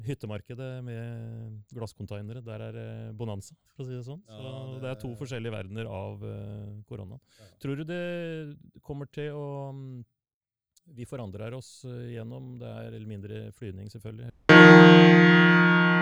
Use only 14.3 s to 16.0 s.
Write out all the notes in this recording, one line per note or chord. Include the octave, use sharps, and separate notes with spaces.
D#3 F3